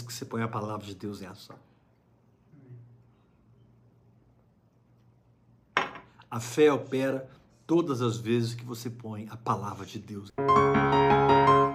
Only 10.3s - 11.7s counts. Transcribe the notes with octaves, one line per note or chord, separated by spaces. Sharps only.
C#3
C6
C#2 C#6
C#2
C#3 A#5
C#2 G#5
C#3 A#5
C#3 C6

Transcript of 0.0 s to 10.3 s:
que você põe a palavra de Deus em ação. A fé opera todas as vezes que você põe a palavra de Deus